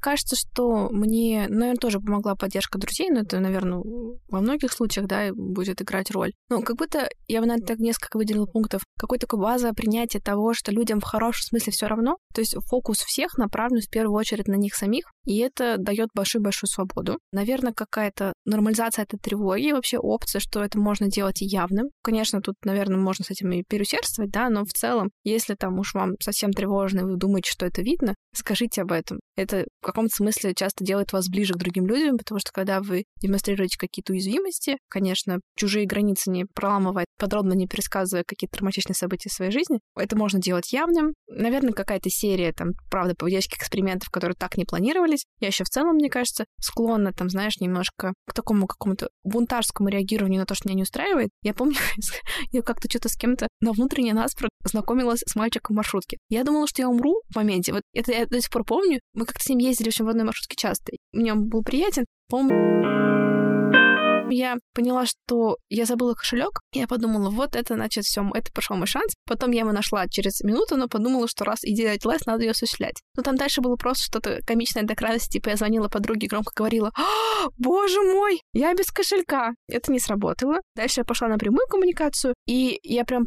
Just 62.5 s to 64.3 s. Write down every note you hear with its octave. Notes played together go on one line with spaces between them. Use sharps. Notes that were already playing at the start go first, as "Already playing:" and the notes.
Already playing: F3 G#3 D#4 A#4
D3 G#3 C4
G3 A#3 D4 C5
D#5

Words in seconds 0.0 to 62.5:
кажется, что мне, наверное, тоже помогла поддержка друзей, но это, наверное, во многих случаях, да, будет играть роль. Ну, как будто я бы, наверное, так несколько выделила пунктов. Какой такой база принятия того, что людям в хорошем смысле все равно. То есть фокус всех направлен в первую очередь на них самих, и это дает большую-большую свободу. Наверное, какая-то нормализация этой тревоги, вообще опция, что это можно делать явным. Конечно, тут, наверное, можно с этим и переусердствовать, да, но в целом, если там уж вам совсем тревожно, и вы думаете, что это видно, скажите об этом. Это в каком-то смысле часто делает вас ближе к другим людям, потому что когда вы демонстрируете какие-то уязвимости, конечно, чужие границы не проламывая, подробно не пересказывая какие-то травматичные события в своей жизни, это можно делать явным. Наверное, какая-то серия, там, правда, поведенческих экспериментов, которые так не планировались. Я еще в целом, мне кажется, склонна, там, знаешь, немножко к такому какому-то бунтарскому реагированию на то, что меня не устраивает. Я помню, я как-то что-то с кем-то на внутренний нас знакомилась с мальчиком в маршрутке. Я думала, что я умру в моменте. Вот это я до сих пор помню. Мы как-то с ним ездили в общем, в одной маршрутке часто. Мне он был приятен, по-моему,